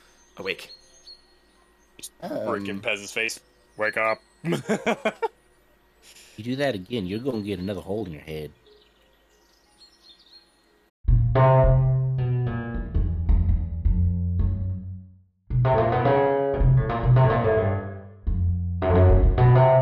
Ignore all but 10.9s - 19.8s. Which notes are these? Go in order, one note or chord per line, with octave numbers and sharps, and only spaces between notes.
A#2
C3
C3
B2
A#2
E2
E2
E2
E2
F2
F#2
B2
C3
A2
A#2
B2
C#3
B2
C3
A2
A#2
B2
C3
A2
A#2
A2
G2
F2
F#2
F2
F#2
G#2
A2
B2
C3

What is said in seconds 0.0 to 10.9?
awake? Brick in Pez's face. Wake up. You do that again, you're going to get another hole in your head.